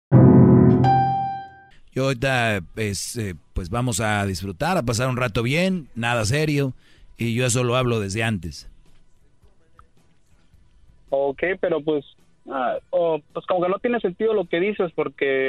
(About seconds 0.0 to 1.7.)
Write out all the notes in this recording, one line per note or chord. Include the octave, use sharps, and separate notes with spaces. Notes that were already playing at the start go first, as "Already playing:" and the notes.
F#1 C2 F2 G#2 B2
G5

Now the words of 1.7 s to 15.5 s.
Yo ahorita pues, eh, pues vamos a disfrutar, a pasar un rato bien, nada serio y yo eso lo hablo desde antes. Ok, pero pues, ah, oh, pues como que no tiene sentido lo que dices porque...